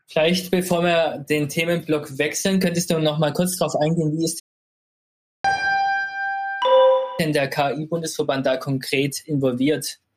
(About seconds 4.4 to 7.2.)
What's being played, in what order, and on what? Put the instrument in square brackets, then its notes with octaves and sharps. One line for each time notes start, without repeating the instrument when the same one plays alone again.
[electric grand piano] G5
[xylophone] C5 B5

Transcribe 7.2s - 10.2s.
denn der KI-Bundesverband da konkret involviert?